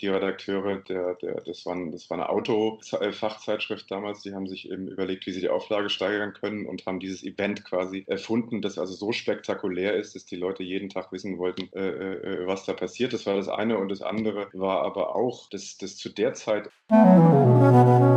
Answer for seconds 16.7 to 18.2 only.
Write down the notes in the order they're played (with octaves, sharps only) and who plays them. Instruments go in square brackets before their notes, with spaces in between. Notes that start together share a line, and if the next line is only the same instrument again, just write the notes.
[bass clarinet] A3 [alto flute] B3
[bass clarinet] F#3
[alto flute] E4
[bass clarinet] E3
[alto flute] D4
[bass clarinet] C#3 [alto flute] C#4
[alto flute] B3
[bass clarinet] B2 [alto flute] A3
[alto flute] D4
C#4
B3
B3
C#4